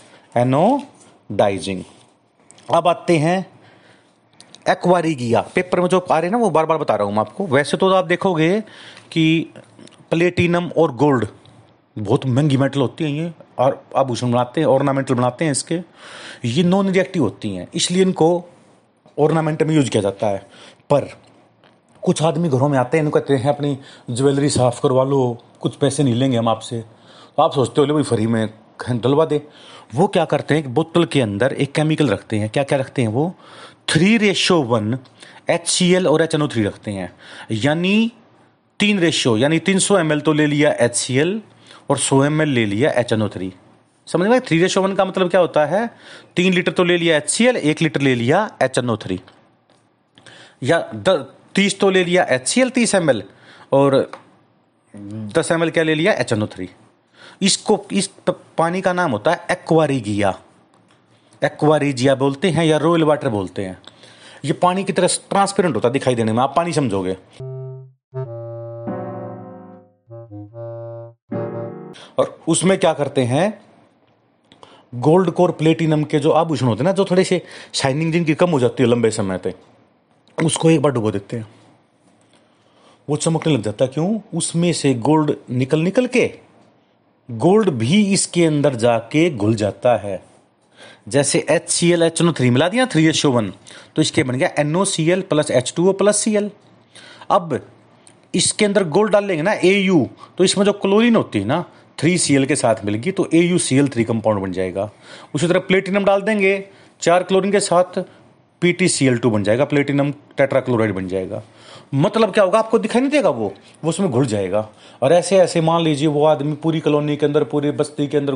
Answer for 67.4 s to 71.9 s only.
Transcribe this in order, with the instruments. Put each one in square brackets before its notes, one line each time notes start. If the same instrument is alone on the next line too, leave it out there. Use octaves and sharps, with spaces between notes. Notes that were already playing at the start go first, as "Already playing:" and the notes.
Already playing: [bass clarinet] C3
C3
A#2
[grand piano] G#2 F#3 C4 D#4 F#4
[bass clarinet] A#2
G#2
A#2
[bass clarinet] A#2 [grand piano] D#3 F#3 A#3 F4 G#4
[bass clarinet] A#2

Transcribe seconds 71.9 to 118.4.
और उसमें क्या करते हैं? गोल्ड कोर प्लेटिनम के जो आभूषण होते हैं ना, जो थोड़े से शाइनिंग जिनकी कम हो जाती है लंबे समय तक उसको एक बार डुबो देते हैं। वो चमकने लग जाता है। क्यों? उसमें से गोल्ड निकल निकल के, गोल्ड भी इसके अंदर जाके घुल जाता है। जैसे H C L H no three मिला दिया थ्री एच ओ वन तो इसके बन गया NO C L plus H two O plus C L अब इसके अंदर गोल्ड डाल लेंगे ना ए यू तो इसमें जो क्लोरीन होती है ना थ्री सी एल के साथ मिलेगी तो A U C L three compound बन जाएगा। उसी तरह प्लेटिनम डाल देंगे, चार क्लोरीन के साथ P T C L two बन जाएगा प्लेटिनम टेट्राक्लोराइड बन जाएगा। मतलब क्या होगा? आपको दिखाई नहीं देगा वो? वो उसमें घुल जाएगा। और ऐसे ऐसे मान लीजिए वो आदमी पूरी कॉलोनी के अंदर, पूरी बस्ती के अंदर